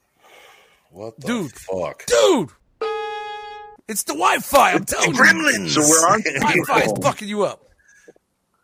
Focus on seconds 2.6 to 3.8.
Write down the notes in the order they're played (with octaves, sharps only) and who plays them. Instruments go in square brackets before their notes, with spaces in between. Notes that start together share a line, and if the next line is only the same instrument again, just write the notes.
[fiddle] G#4 [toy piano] A4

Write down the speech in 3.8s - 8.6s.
It's the Wi-Fi. I'm telling you, Gremlins. So we're on Wi-Fi is fucking you up.